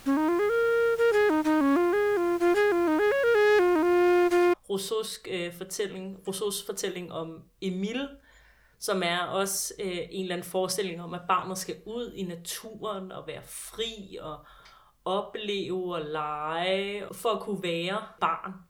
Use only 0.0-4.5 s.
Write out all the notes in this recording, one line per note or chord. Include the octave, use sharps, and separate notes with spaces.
C#4
D#4
F4
G#4
A#4
A#4
G#4
D#4
D#4
C#4
F4
G#4
F4
F4
G#4
F4
D#4
G#4
C#5
A#4
G#4
F4
D#4
F4
F4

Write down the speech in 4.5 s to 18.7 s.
Rousseaus øh, fortælling, Rousseaus fortælling om Emil, som er også øh, en eller anden forestilling om, at barnet skal ud i naturen og være fri og opleve og lege, for at kunne være barn.